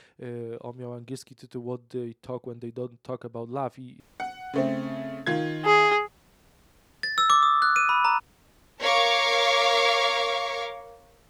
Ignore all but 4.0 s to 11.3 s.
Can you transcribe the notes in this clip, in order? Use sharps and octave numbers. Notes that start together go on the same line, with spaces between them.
F#5
C#3 A3 C4
D#3 F4 G#6
G#4
A6
E6
D6
D#6
F#6
D#7
B5
A#5
A#4 C#5 F5 C#6 D6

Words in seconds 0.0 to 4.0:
Y, on miał angielski tytuł What They Talk When They Don't Talk About Love i,